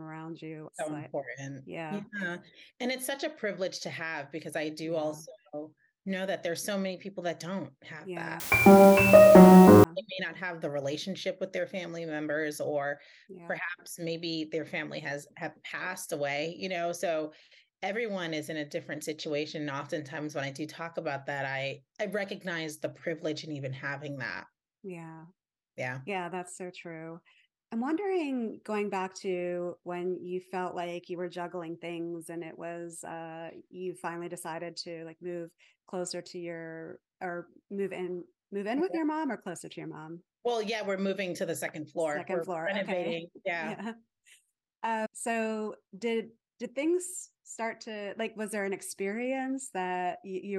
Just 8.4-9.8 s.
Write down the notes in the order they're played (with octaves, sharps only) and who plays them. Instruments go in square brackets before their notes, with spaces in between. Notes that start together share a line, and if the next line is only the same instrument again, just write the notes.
[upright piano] D7
G3
E7
D#5
F#3
G#2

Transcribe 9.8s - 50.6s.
that. They may not have the relationship with their family members or perhaps maybe their family has have passed away, you know. So everyone is in a different situation and oftentimes when i do talk about that i i recognize the privilege in even having that yeah yeah yeah that's so true i'm wondering going back to when you felt like you were juggling things and it was uh you finally decided to like move closer to your or move in move in with your mom or closer to your mom? Well yeah we're moving to the second floor. 2nd we're floor renovating okay. yeah, yeah. Uh, so did did things start to like was there an experience that you, you